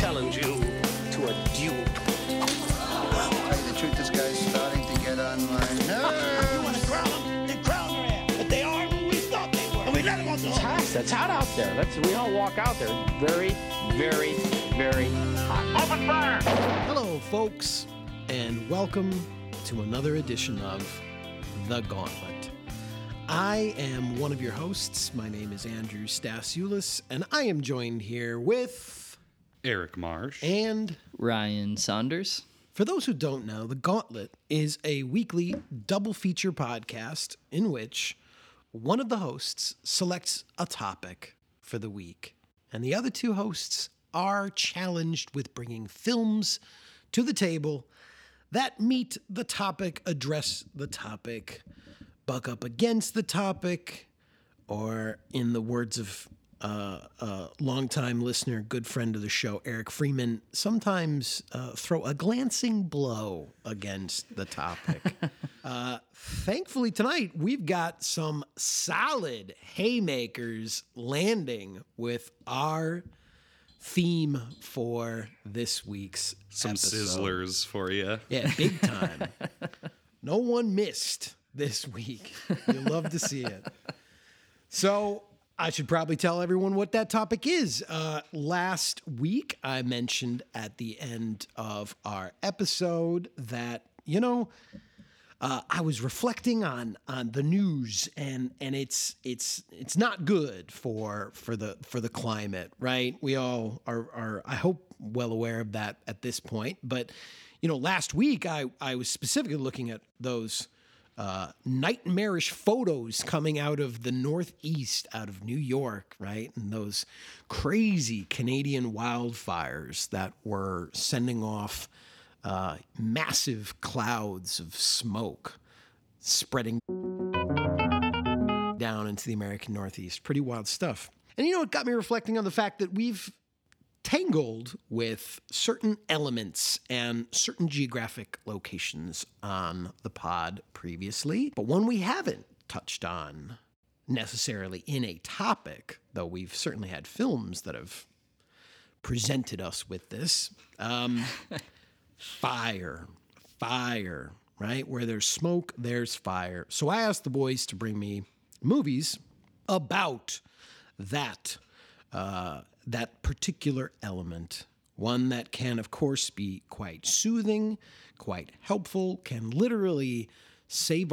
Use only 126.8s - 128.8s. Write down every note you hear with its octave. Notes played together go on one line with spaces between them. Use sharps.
F#3
F#3
F#3
F2 B4
D3
A#4
F2
E2 A4
G#4
E2
A4
E2 A#4
B2 A4
G#3
G#4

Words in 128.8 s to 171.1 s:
down into the American Northeast. Pretty wild stuff. And you know, it got me reflecting on the fact that we've tangled with certain elements and certain geographic locations on the pod previously, but one we haven't touched on necessarily in a topic, though we've certainly had films that have presented us with this. Um, fire, fire, right? Where there's smoke, there's fire. So I asked the boys to bring me movies about that uh, that particular element. One that can, of course, be quite soothing, quite helpful, can literally save